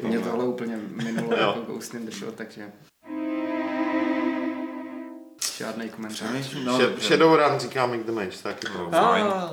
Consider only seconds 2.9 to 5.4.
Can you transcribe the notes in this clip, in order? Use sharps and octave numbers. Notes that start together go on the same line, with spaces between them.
C4 D#4 E4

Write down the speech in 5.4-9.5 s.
žádný komentář. No, Shadowrun říká Make the Mage, taky to. No, fajn.